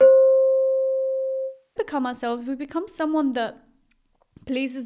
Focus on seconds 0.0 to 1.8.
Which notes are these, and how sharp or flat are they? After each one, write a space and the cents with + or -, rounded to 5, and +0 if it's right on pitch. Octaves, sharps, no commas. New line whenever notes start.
C5 +20